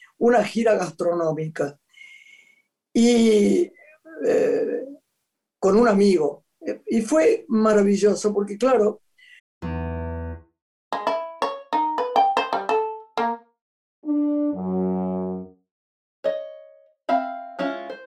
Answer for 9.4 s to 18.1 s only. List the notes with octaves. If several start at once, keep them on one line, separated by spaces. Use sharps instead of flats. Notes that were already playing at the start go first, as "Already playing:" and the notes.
E2
G#3
E4
C#5
D#4
B4
G5
C5
G3
A4
A#3
D4
F#2
C#5 D#5
C4 E5 F5 B5
G#3 C#4 E4 F4
C5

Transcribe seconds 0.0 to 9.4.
una gira gastronómica y eh, con un amigo. Y fue maravilloso porque, claro,